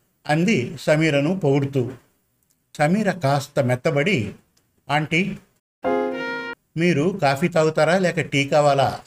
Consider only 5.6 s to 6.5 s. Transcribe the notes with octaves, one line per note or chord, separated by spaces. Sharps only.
C4 F4 G#4 C5 F5
A#4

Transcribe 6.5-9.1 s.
మీరు కాఫీ తాగుతారా లేక టీ కావాలా?